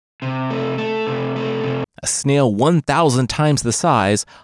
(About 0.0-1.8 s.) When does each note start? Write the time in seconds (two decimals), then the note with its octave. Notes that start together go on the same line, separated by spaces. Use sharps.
0.22 C3
0.50 A3
0.78 A3
1.07 C3
1.36 A3
1.64 C3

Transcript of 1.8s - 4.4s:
a snail 1,000 times the size